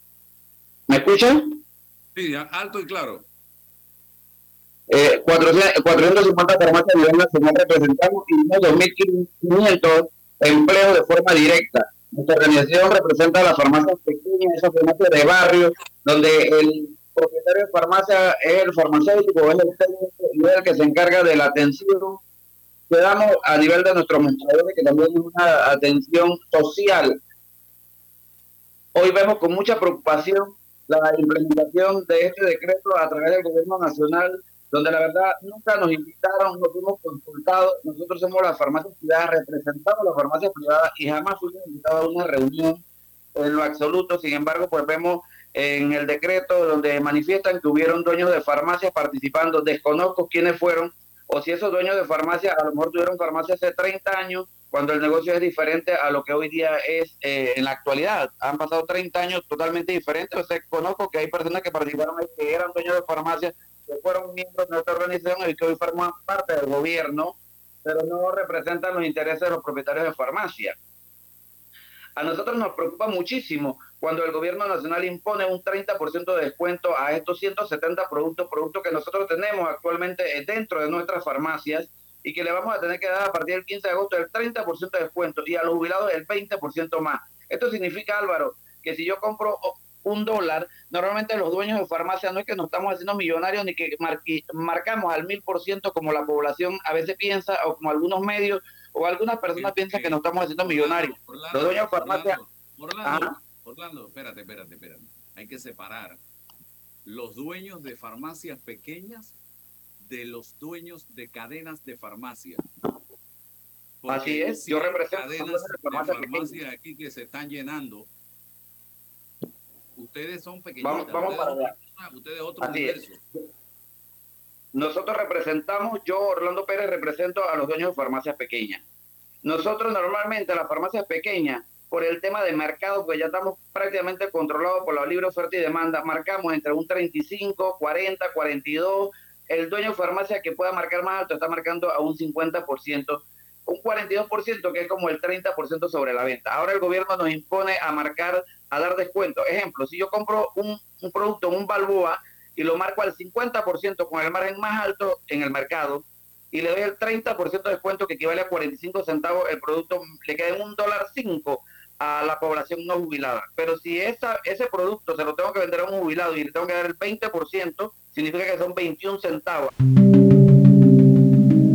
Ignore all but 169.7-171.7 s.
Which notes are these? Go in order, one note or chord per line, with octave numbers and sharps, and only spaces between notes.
C3
G3
C#4
C#3
C#3
G3
C4
C#3
C#3
G#3
D#4